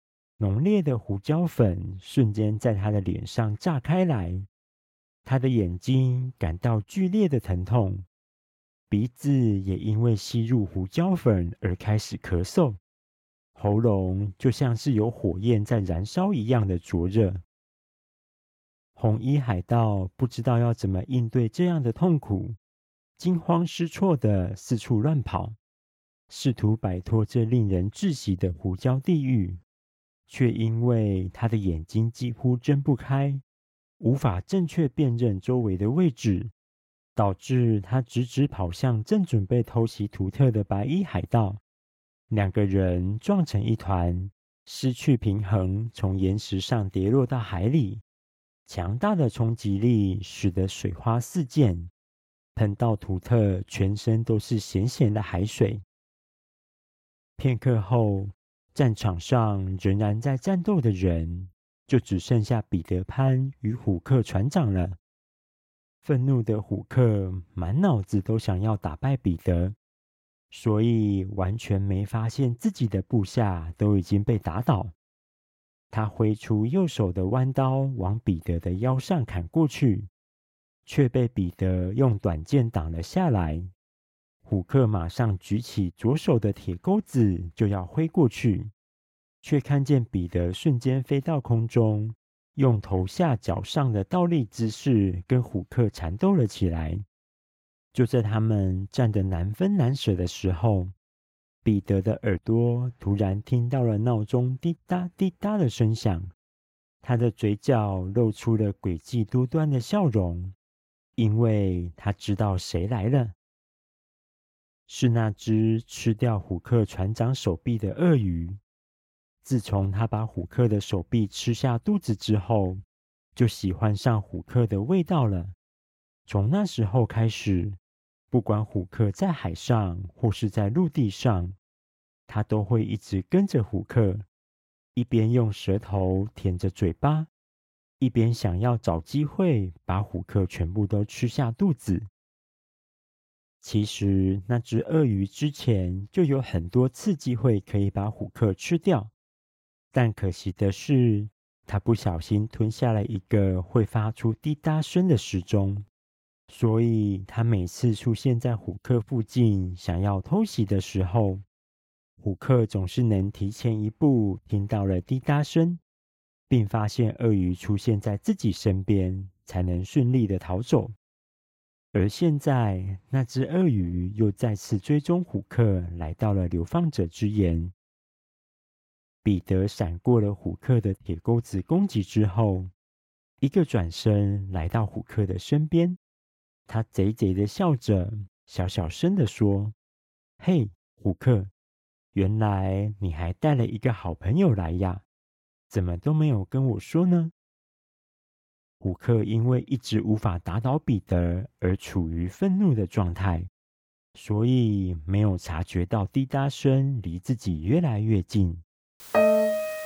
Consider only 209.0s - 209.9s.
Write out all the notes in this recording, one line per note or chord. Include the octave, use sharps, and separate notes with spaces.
A3 D#5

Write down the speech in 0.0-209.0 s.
浓烈的胡椒粉瞬间在他的脸上炸开来，他的眼睛感到剧烈的疼痛，鼻子也因为吸入胡椒粉而开始咳嗽，喉咙就像是有火焰在燃烧一样的灼热。红衣海盗不知道要怎么应对这样的痛苦，惊慌失措的四处乱跑。试图摆脱这令人窒息的胡椒地狱，却因为他的眼睛几乎睁不开，无法正确辨认周围的位置，导致他直直跑向正准备偷袭图特的白衣海盗。两个人撞成一团，失去平衡，从岩石上跌落到海里。强大的冲击力使得水花四溅，喷到图特全身都是咸咸的海水。片刻后，战场上仍然在战斗的人，就只剩下彼得潘与虎克船长了。愤怒的虎克满脑子都想要打败彼得，所以完全没发现自己的部下都已经被打倒。他挥出右手的弯刀往彼得的腰上砍过去，却被彼得用短剑挡了下来。虎克马上举起左手的铁钩子，就要挥过去，却看见彼得瞬间飞到空中，用头下脚上的倒立姿势跟虎克缠斗了起来。就在他们战得难分难舍的时候，彼得的耳朵突然听到了闹钟滴答滴答的声响，他的嘴角露出了诡计多端的笑容，因为他知道谁来了。是那只吃掉虎克船长手臂的鳄鱼。自从他把虎克的手臂吃下肚子之后，就喜欢上虎克的味道了。从那时候开始，不管虎克在海上或是在陆地上，他都会一直跟着虎克，一边用舌头舔着嘴巴，一边想要找机会把虎克全部都吃下肚子。其实，那只鳄鱼之前就有很多次机会可以把虎克吃掉，但可惜的是，它不小心吞下了一个会发出滴答声的时钟。所以，它每次出现在虎克附近，想要偷袭的时候，虎克总是能提前一步听到了滴答声，并发现鳄鱼出现在自己身边，才能顺利的逃走。而现在，那只鳄鱼又再次追踪虎克，来到了流放者之岩。彼得闪过了虎克的铁钩子攻击之后，一个转身来到虎克的身边。他贼贼的笑着，小小声的说：“嘿，虎克，原来你还带了一个好朋友来呀？怎么都没有跟我说呢？”虎克因为一直无法打倒彼得而处于愤怒的状态，所以没有察觉到滴答声离自己越来越近。